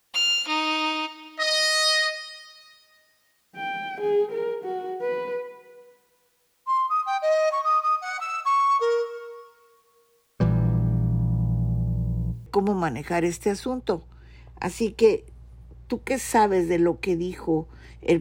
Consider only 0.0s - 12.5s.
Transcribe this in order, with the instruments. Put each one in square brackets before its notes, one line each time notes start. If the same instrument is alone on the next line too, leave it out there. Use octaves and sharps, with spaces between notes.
[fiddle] F6
D#4
[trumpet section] D#5
[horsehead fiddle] G5
G#4
A#4
F#4
B4
[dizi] C6
D#6
G5
D#5
C#6
D#6
D#6
F#5
E6
C#6
A#4
[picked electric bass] A#1 A#2 E3 G3